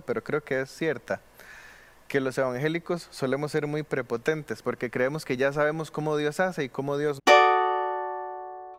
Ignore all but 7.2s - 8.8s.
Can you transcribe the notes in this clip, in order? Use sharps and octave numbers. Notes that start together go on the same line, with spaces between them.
F#4 A4 D5 D#6